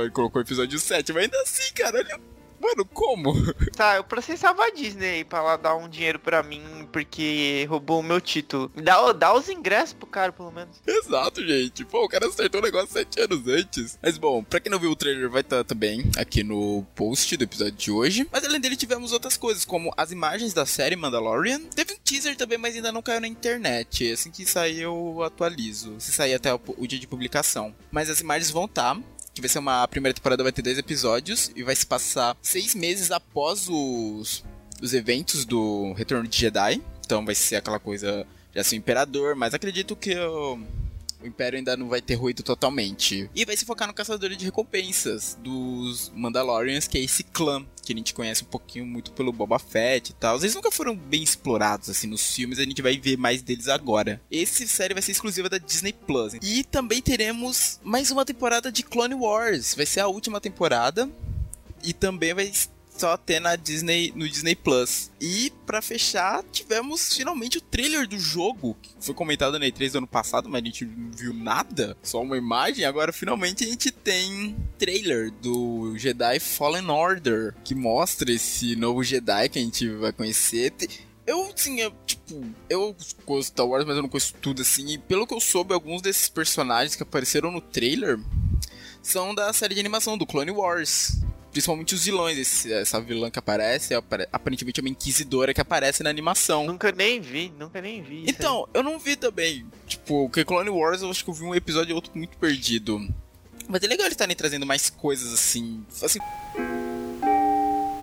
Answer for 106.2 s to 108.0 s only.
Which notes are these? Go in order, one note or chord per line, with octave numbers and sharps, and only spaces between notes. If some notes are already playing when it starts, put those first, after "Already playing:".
Already playing: G#5
B3 F4 G#4
D4 G#4 G5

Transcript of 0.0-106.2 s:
Ele colocou o episódio 7. Mas ainda assim, cara, olha Mano, como? Tá, eu processava a Disney pra ela dar um dinheiro pra mim porque roubou o meu título. Dá, dá os ingressos pro cara, pelo menos. Exato, gente. Pô, o cara acertou o negócio sete anos antes. Mas bom, pra quem não viu o trailer, vai estar tá também aqui no post do episódio de hoje. Mas além dele, tivemos outras coisas, como as imagens da série Mandalorian. Teve um teaser também, mas ainda não caiu na internet. Assim que sair, eu atualizo. Se sair até o, o dia de publicação. Mas as imagens vão estar. Tá que vai ser uma a primeira temporada vai ter dois episódios e vai se passar seis meses após os, os eventos do Retorno de Jedi. Então vai ser aquela coisa já ser o imperador, mas acredito que o, o Império ainda não vai ter ruído totalmente. E vai se focar no caçador de recompensas dos Mandalorians, que é esse clã que a gente conhece um pouquinho muito pelo Boba Fett e tal. Eles nunca foram bem explorados assim nos filmes, a gente vai ver mais deles agora. Esse série vai ser exclusiva da Disney Plus. E também teremos mais uma temporada de Clone Wars. Vai ser a última temporada. E também vai só ter na Disney, no Disney Plus. E para fechar, tivemos finalmente o trailer do jogo, que foi comentado na E3 do ano passado, mas a gente não viu nada, só uma imagem. Agora finalmente a gente tem trailer do Jedi Fallen Order, que mostra esse novo Jedi que a gente vai conhecer. Eu, eu, tipo, eu gosto Star Wars, mas eu não conheço tudo assim. E pelo que eu soube, alguns desses personagens que apareceram no trailer são da série de animação do Clone Wars principalmente os vilões. Esse, essa vilã que aparece, é aparentemente é uma inquisidora que aparece na animação. Nunca nem vi, nunca nem vi. Então, eu não vi também. Tipo, o Clone Wars, eu acho que eu vi um episódio e outro muito perdido. Mas é legal eles estarem trazendo mais coisas assim, assim,